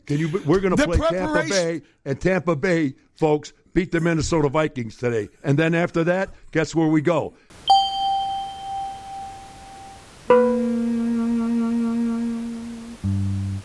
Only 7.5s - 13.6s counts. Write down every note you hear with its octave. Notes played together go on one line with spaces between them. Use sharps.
G5 G7
A#3 B4
G2